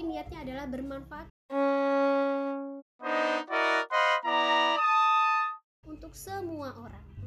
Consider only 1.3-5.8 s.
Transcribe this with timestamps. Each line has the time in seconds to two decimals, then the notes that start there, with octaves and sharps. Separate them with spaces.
1.52 C#4
3.03 B3 D4 D#4 C5 D#5
3.50 E4 F#4 A#4 D5 D#5 F#5
3.92 C5 D#5 F5 F#5 B5 C6
4.25 B3 E4 D5 A#5
4.78 A5 D#6